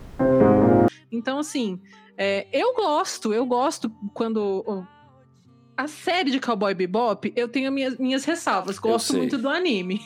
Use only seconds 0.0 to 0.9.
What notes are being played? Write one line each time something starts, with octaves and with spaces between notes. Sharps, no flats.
C3 C4
G#2 G#3
A#2 A#3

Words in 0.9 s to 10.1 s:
Então, assim, é, eu gosto, eu gosto quando. A série de Cowboy Bebop, eu tenho minhas, minhas ressalvas. Gosto muito do anime.